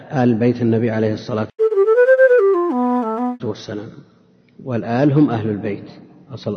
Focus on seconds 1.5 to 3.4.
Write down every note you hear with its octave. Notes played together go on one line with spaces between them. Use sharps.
A4
A4
G4
A4
B4
C5
C5
B4
G4
F4
B3
A3
B3